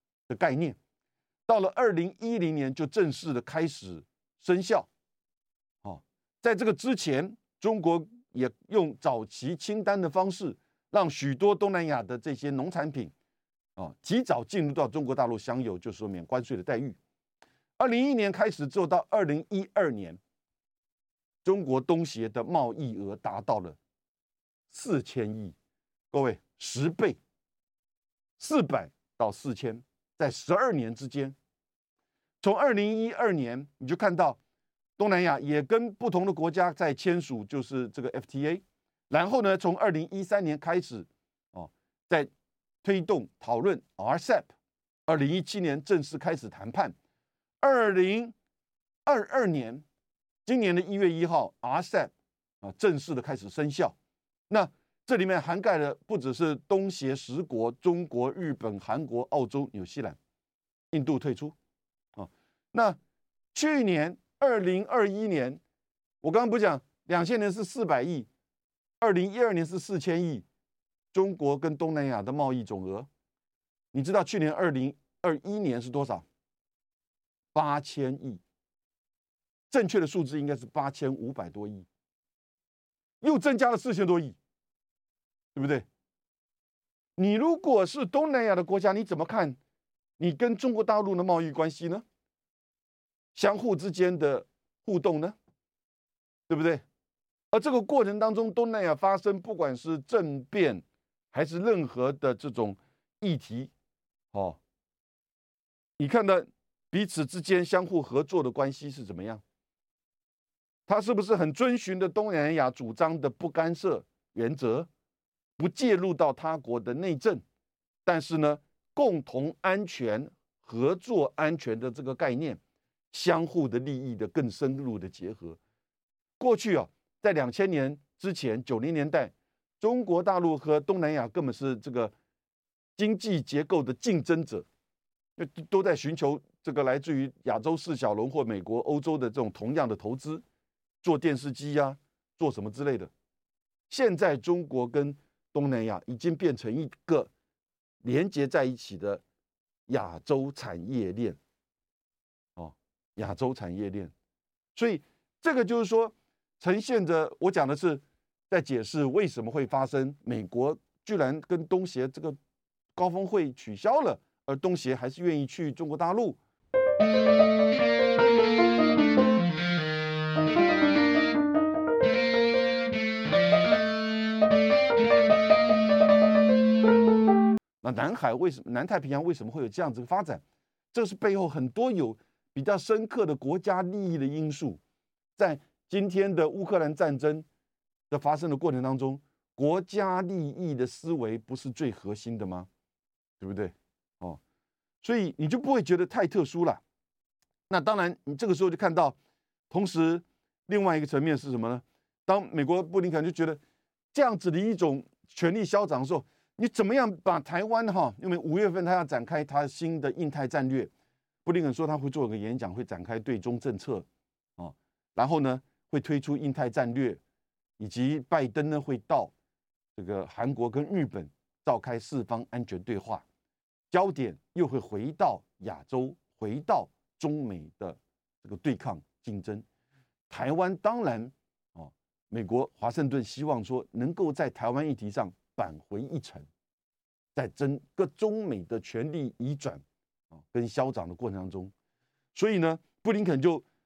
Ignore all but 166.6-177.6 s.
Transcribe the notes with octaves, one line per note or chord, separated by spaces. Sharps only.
C5
D5
A3 D#5
C5
D5
D#5
D5
C4
A#3 D5
C5
C4 A#4
A#3
A3 A4
A#3
F4
D#4
D#4
A3 D4
A3 C4
F3
D#3
F3
D#3
D#4
A3
G3 F4
D#4
D4
A#3 D4
D#4
D4
D#4
D#4
A#4
A3 C5
A#3 C5
A#4
C5
A3
D#3
F3 D5
D#5
A#3
A3 D#5
D#5
A3 D5
C4 D5
A#4
A3
A#3
D5
A3
A3 D#5
A#3 D#5
A3 D#5
D5
D#5
A3 D5
D#5
D5
C5
A4
A#4
A4
G4